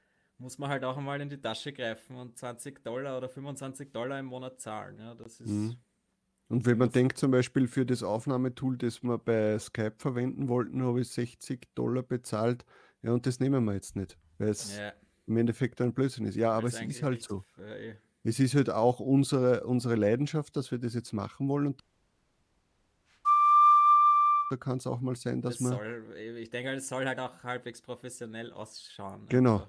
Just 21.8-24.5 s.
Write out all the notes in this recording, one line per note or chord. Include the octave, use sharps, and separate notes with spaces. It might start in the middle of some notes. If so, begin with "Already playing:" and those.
D6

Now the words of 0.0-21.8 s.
muss man halt auch einmal in die Tasche greifen und 20 Dollar oder 25 Dollar im Monat zahlen. Ja, das ist. Mhm. Und wenn man denkt, zum Beispiel für das Aufnahmetool, das wir bei Skype verwenden wollten, habe ich 60 Dollar bezahlt. Ja, und das nehmen wir jetzt nicht, weil es ja. im Endeffekt ein Blödsinn ist. Ja, aber es ist halt so. Ja, es ist halt auch unsere, unsere Leidenschaft, dass wir das jetzt machen wollen und